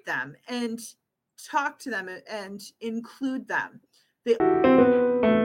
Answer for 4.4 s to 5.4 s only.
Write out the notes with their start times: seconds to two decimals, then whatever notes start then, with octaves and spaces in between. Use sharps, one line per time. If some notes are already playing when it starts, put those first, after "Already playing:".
Already playing: E4 F#4 G4 A4
4.64 C4
4.78 B3
5.23 A3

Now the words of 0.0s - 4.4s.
them and talk to them and- include them. They